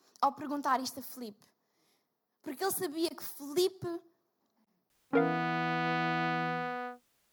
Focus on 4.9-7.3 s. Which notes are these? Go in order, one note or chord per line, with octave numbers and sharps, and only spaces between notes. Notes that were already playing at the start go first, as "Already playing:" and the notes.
E3 B3 C#4 A#4 F5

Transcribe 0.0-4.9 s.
ao perguntar isto a Filipe. Porque ele sabia que Filipe